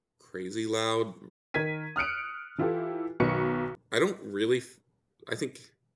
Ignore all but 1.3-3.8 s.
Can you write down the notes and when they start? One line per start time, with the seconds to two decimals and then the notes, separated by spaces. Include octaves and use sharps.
1.54 D#3 A#4 G#6 B6 D#7
1.96 D#6 F6 F#6 C#7 D7
2.58 E3 E4 F4 G4 A4
3.20 B1 D#3 F#3 B4 C#6 C#7